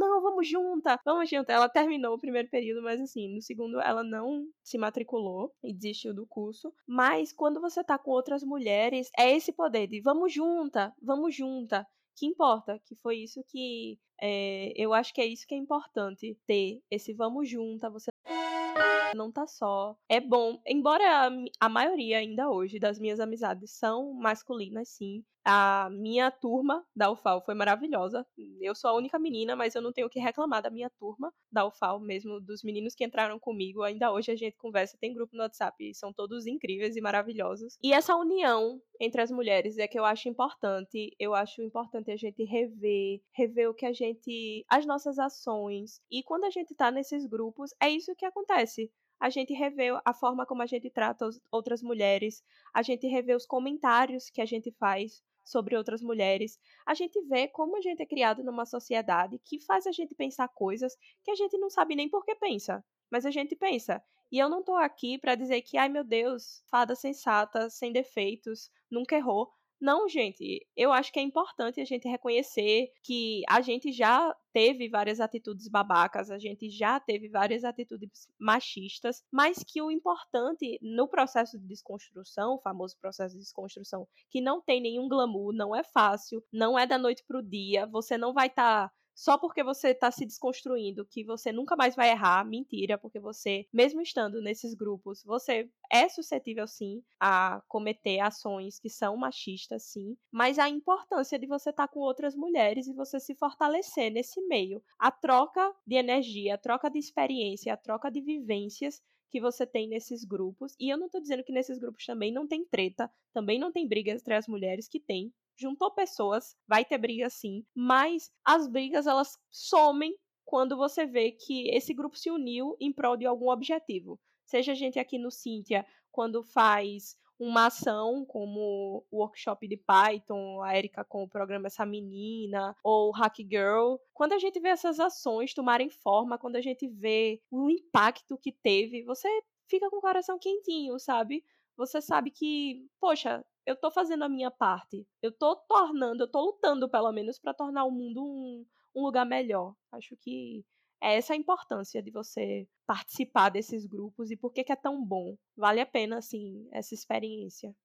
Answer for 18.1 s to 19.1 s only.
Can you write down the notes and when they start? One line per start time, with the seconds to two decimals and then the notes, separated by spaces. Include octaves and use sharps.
18.26 E4 F#5
18.76 D#4 G#4 D#5 F#6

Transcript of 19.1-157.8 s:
não tá só. É bom, embora a, a maioria ainda hoje das minhas amizades são masculinas, sim. A minha turma da UFAL foi maravilhosa. Eu sou a única menina, mas eu não tenho o que reclamar da minha turma da UFAL, mesmo dos meninos que entraram comigo. Ainda hoje a gente conversa, tem grupo no WhatsApp, são todos incríveis e maravilhosos. E essa união entre as mulheres é que eu acho importante. Eu acho importante a gente rever, rever o que a gente. as nossas ações. E quando a gente tá nesses grupos, é isso que acontece a gente revê a forma como a gente trata outras mulheres, a gente revê os comentários que a gente faz sobre outras mulheres. A gente vê como a gente é criado numa sociedade que faz a gente pensar coisas que a gente não sabe nem por que pensa. Mas a gente pensa. E eu não tô aqui para dizer que, ai meu Deus, fada sensata, sem defeitos, nunca errou. Não, gente, eu acho que é importante a gente reconhecer que a gente já teve várias atitudes babacas, a gente já teve várias atitudes machistas, mas que o importante no processo de desconstrução, o famoso processo de desconstrução, que não tem nenhum glamour, não é fácil, não é da noite pro dia, você não vai estar tá só porque você está se desconstruindo que você nunca mais vai errar, mentira, porque você, mesmo estando nesses grupos, você é suscetível sim a cometer ações que são machistas, sim, mas a importância de você estar tá com outras mulheres e você se fortalecer nesse meio. A troca de energia, a troca de experiência, a troca de vivências que você tem nesses grupos. E eu não tô dizendo que nesses grupos também não tem treta, também não tem brigas entre as mulheres, que tem, juntou pessoas, vai ter briga sim, mas as brigas elas somem quando você vê que esse grupo se uniu em prol de algum objetivo. Seja a gente aqui no Cynthia, quando faz uma ação como o workshop de Python, a Erika com o programa Essa Menina, ou Hack Girl. Quando a gente vê essas ações tomarem forma, quando a gente vê o impacto que teve, você fica com o coração quentinho, sabe? Você sabe que, poxa, eu tô fazendo a minha parte. Eu tô tornando, eu tô lutando pelo menos para tornar o mundo um, um lugar melhor. Acho que é essa a importância de você participar desses grupos e por que, que é tão bom. Vale a pena, assim, essa experiência.